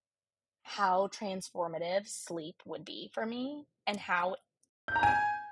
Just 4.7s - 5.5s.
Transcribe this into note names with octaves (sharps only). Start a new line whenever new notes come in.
G6
A#5
G#5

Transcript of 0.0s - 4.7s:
how transformative sleep would be for me and how